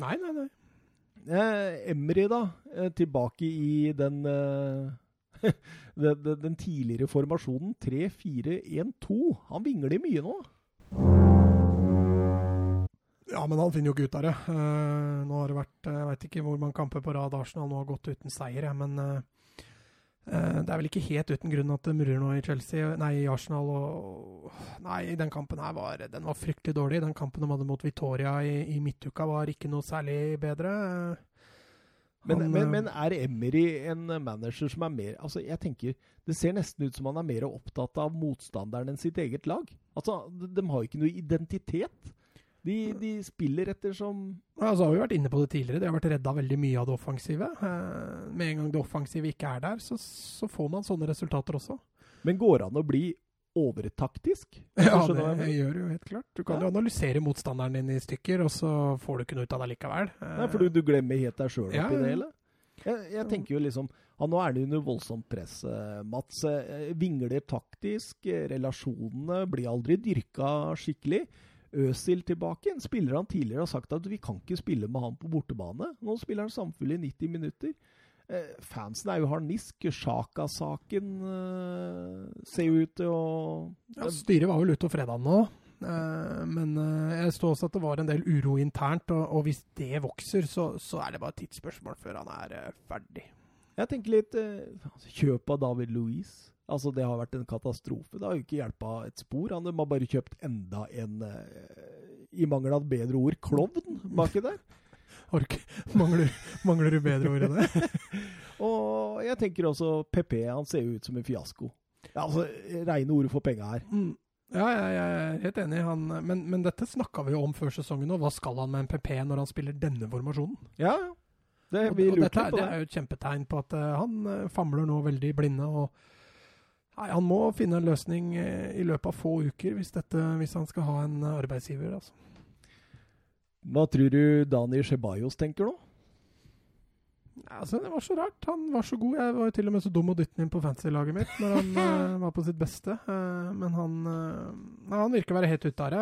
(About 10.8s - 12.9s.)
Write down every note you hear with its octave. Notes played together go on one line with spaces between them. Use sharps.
C2 F2
F#2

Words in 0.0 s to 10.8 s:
Nei, nei, nei. Eh, Emry, da. Eh, tilbake i den eh, den, den, den tidligere formasjonen 3-4-1-2. Han vingler mye nå.